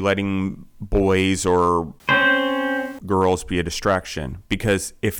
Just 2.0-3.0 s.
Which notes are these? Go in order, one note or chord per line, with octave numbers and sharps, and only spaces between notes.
C4 C#4 C5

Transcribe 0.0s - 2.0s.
letting boys or